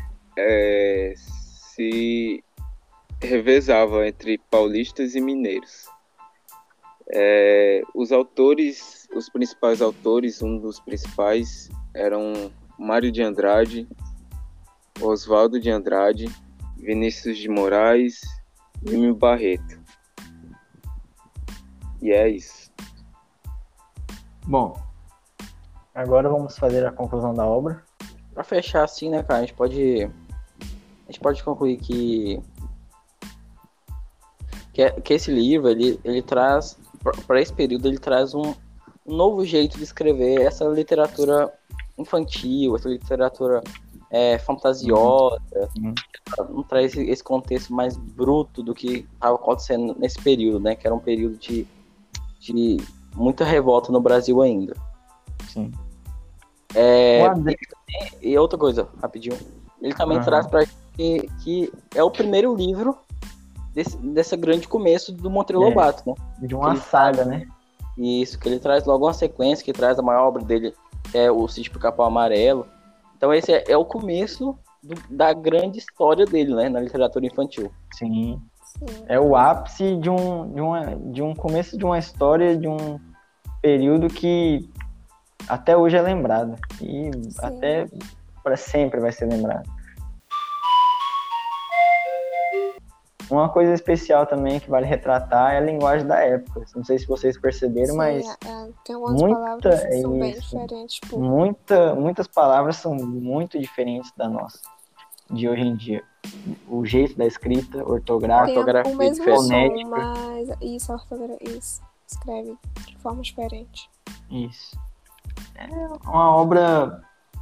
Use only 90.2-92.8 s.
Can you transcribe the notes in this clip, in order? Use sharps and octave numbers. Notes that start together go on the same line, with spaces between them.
D6
B5
C#6
A#5
C#6
F5
C5
F5
G4